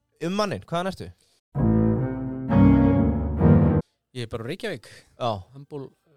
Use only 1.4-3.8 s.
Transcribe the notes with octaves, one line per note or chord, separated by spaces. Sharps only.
A1
C3
C2 G2 C3 D#3 A#3 C#4
D2
E2 G2 D3 D#3 F3 A#3